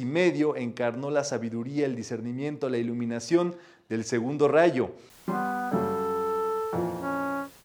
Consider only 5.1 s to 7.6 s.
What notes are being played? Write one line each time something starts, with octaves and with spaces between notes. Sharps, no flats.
G3 B3 C6
F#2 C#3 G3 A4
F2 A#2 E3
C#4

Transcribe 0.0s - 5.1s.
y medio encarnó la sabiduría, el discernimiento, la iluminación del segundo rayo.